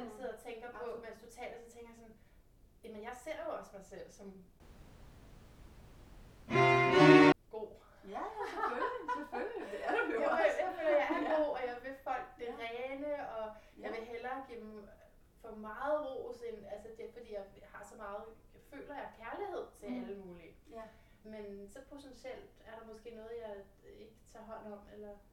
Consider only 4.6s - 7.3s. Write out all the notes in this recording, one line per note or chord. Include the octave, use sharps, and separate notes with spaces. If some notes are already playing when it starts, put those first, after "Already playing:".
C3 F4
D#3 D4 F#4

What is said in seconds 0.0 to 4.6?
Mm. sidder og tænker på, mens du taler, så tænker jeg sådan, jamen jeg ser jo også mig selv som